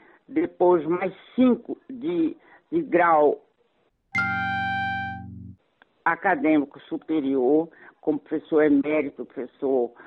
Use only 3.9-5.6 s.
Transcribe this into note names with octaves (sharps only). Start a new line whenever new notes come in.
F#2 A#2 G5 F6 C7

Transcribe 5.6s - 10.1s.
acadêmico superior, como professor emérito, professor